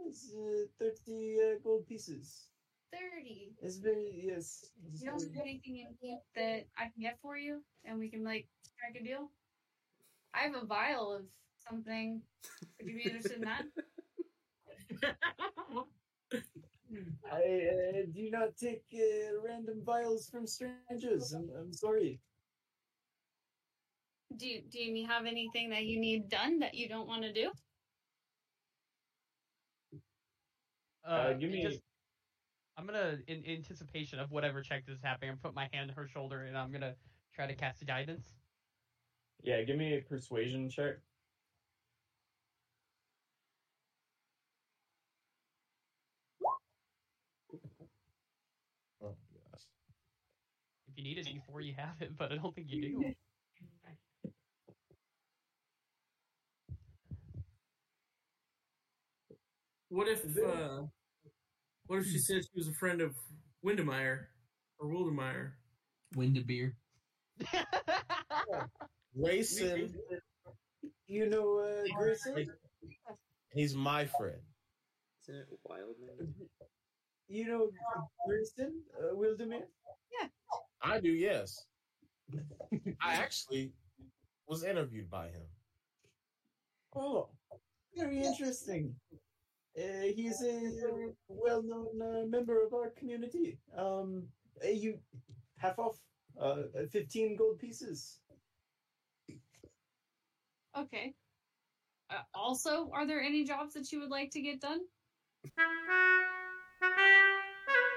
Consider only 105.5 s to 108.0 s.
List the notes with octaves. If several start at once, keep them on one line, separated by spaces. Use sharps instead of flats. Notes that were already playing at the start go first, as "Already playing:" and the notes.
E4
F#4
F#4
G4
C#5
B4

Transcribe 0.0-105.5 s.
It's uh, thirty uh, gold pieces. 30. It's very yes. it's You don't very- have anything in here that I can get for you and we can like strike a deal? I have a vial of something. Would you be interested in that? I uh, do not take uh, random vials from strangers. I'm, I'm sorry. Do you, do you have anything that you need done that you don't want to do? Uh, give me- Just, I'm gonna, in anticipation of whatever check this is happening, I'm put my hand on her shoulder and I'm gonna try to cast guidance. Yeah, give me a persuasion check. Oh gosh. If you need it before you have it, but I don't think you do. What if uh, what if she said she was a friend of Windemeyer or Wildemeyer? Windabeer. Grayson, You know uh, Grayson? he's my friend. Isn't it Wildman? You know Grayson? Uh, Wildemir? I do, yes. I actually was interviewed by him. Oh, very interesting. Uh, he's a well-known uh, member of our community. Um, uh, you half off, uh, fifteen gold pieces. Okay. Uh, also, are there any jobs that you would like to get done?